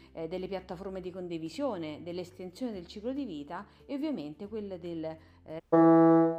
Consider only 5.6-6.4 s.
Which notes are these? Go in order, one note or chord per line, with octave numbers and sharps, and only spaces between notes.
E3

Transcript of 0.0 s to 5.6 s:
eh, delle piattaforme di condivisione, dell'estensione del ciclo di vita e ovviamente quelle del eh,